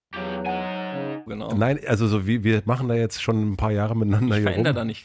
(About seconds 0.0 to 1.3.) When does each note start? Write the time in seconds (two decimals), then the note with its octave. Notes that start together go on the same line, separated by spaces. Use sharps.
0.14 E2 F3 F#3 G4
0.46 D#4 F#5 G#5
0.91 C#3